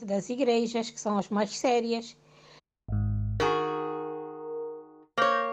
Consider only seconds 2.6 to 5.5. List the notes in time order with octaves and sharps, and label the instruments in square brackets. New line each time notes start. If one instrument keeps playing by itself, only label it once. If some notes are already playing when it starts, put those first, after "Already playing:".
[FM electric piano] G#1 G#2
[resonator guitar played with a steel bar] D#3 F#4 G#4 [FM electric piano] A#4
[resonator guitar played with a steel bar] A#3 C#5 [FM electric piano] C5 G6 A#6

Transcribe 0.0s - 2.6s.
das igrejas, que são as mais sérias,